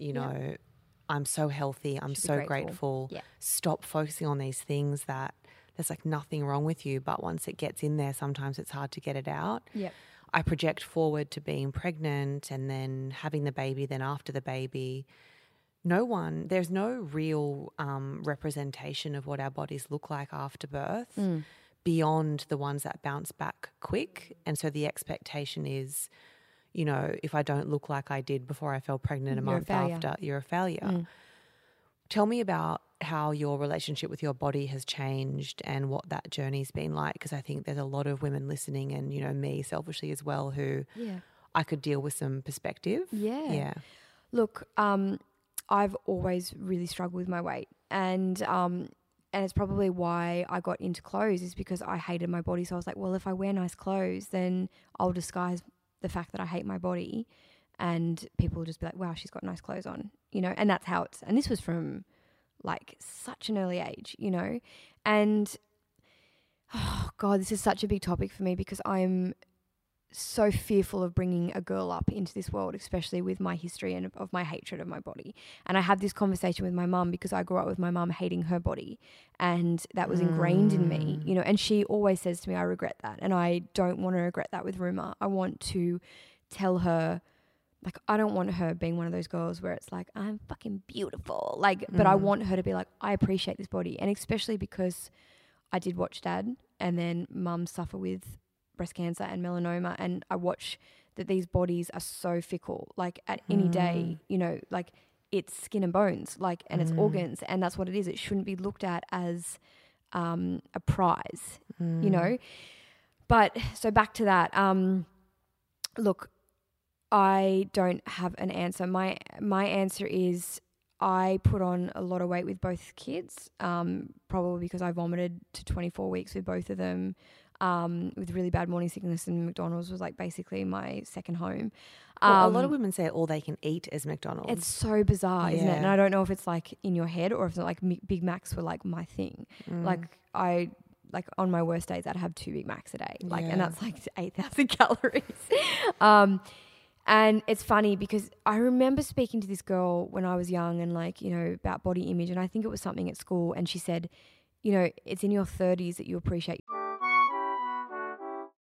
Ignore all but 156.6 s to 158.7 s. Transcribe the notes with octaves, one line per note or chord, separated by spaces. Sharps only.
A3 D4 G4 D6
B3 F#4 C#6
C#4 E4 G4 B5
B3 F#4
A3 D4 F#4
C#4 E4 G4